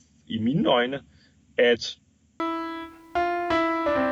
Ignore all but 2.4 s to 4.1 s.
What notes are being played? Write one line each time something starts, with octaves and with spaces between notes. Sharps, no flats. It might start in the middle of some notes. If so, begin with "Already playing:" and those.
Already playing: E4
F4
E4
D4
C4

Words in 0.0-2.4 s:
i mine øjne, at